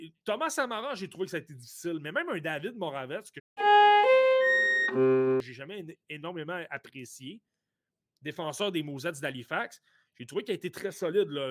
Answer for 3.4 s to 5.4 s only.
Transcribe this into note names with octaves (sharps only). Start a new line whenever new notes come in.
G#4
C5
A#6
C3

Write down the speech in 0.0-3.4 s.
Thomas Samara, j'ai trouvé que ça a été difficile, mais même un David Moravets, que